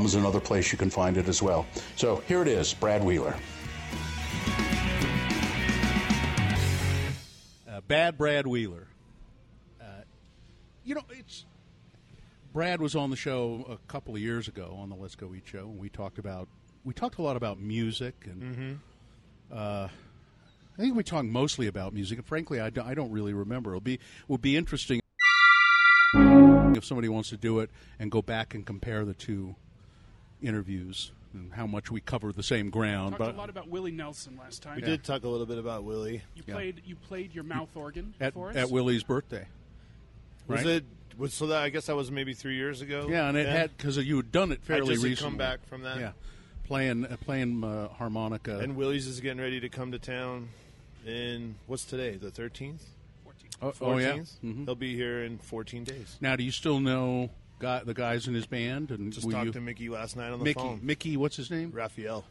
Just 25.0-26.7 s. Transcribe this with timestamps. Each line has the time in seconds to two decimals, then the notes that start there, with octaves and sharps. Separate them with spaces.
25.19 D6 F6 B6
26.13 G#1 C#4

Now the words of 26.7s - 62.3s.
if somebody wants to do it and go back and compare the two interviews and how much we cover the same ground. We talked but a lot about Willie Nelson last time. We yeah. did talk a little bit about Willie. You played you played your mouth organ at, for us at Willie's birthday. Right? Was it? Was, so that I guess that was maybe three years ago. Yeah, and it yeah. had because you had done it fairly I just recently. Come back from that. Yeah, playing uh, playing uh, harmonica. And Willie's is getting ready to come to town. In what's today? The thirteenth. Oh, oh, yeah. Mm-hmm. He'll be here in fourteen days. Now, do you still know guy, the guys in his band? And just talked you, to Mickey last night on the Mickey, phone. Mickey, what's his name? Raphael.